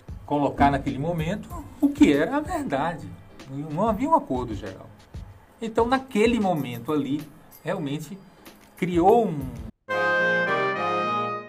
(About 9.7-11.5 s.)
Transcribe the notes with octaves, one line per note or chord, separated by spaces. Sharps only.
G#2 F3 G#3 C5
A#2 F3 G#3
C3 D#3 G3 D5
G#2 F3 G#3 D#5
A#2 G#3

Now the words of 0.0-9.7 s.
colocar naquele momento o que era a verdade. Não havia um acordo geral. Então, naquele momento ali, realmente criou um,